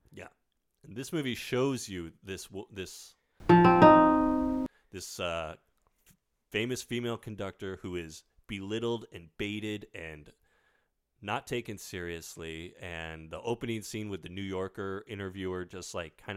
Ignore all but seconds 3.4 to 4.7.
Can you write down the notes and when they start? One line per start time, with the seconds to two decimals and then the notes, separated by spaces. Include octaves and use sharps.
3.49 F3
3.65 C4
3.82 D#4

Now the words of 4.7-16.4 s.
this uh, famous female conductor who is belittled and baited and not taken seriously, and the opening scene with the New Yorker interviewer just like kind